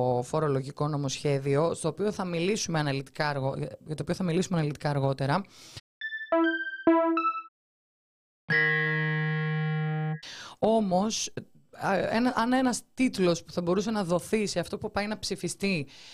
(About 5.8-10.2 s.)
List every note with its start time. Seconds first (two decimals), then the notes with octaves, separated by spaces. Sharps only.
6.01 A6
6.32 E4
6.44 G6
6.87 E4
7.17 E6
8.50 D#3 A#4 G#6 A#6 B6